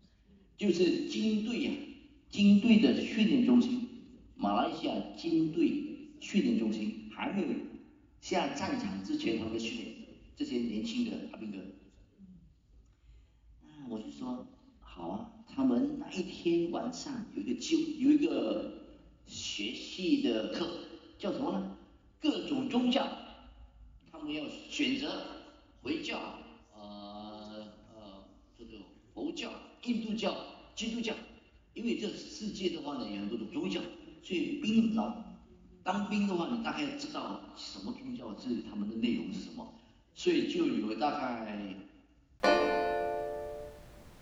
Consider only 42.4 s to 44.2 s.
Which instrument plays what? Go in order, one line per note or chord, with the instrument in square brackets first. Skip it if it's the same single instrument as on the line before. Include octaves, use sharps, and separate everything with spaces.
[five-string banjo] C4 D4 F4 A4